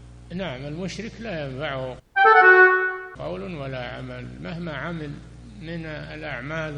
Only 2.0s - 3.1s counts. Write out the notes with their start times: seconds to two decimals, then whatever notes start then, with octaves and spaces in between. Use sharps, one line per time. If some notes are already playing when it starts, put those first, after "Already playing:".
2.17 G5
2.25 A4
2.33 F#5
2.41 F#4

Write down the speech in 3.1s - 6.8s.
قول ولا عمل. مهما عمل من الأعمال